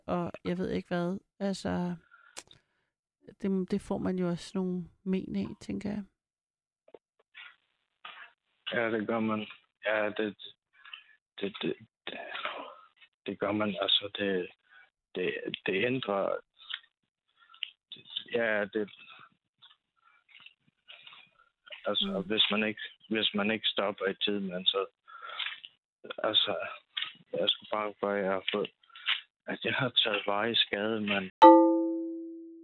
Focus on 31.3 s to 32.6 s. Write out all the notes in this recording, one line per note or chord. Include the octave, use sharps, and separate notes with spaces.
E4 C5 A5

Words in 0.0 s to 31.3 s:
og jeg ved ikke hvad. Altså, det, det får man jo også nogle men af, tænker jeg. Ja, det gør man. Ja, det, det, det, det, det gør man. Altså, det, det, det ændrer... Det, ja, det... Altså, mm. hvis, man ikke, hvis man ikke stopper i tid, men så... Altså, jeg skulle bare for, at jeg har fået... At jeg har taget veje skade, men